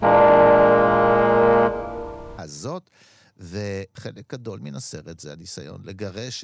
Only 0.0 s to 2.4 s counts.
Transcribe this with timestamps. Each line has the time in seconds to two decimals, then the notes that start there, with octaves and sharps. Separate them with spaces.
0.02 A#2 E3 G#3 A#3 D4 A#4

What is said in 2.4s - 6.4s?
הזאת, וחלק גדול מן הסרט זה הניסיון לגרש